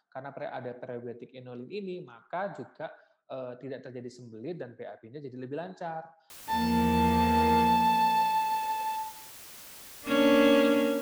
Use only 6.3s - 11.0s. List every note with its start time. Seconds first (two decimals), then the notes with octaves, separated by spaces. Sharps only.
6.49 E2 F3 A#3 A5
10.06 A#3 C#4 D4